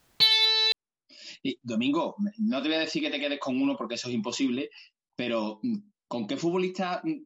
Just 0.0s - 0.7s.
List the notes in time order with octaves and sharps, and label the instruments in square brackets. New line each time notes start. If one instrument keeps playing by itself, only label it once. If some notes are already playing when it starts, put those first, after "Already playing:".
[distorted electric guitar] A4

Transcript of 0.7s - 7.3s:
Y, Domingo, no te voy a decir que te quedes con uno porque eso es imposible, pero mm, ¿con qué futbolista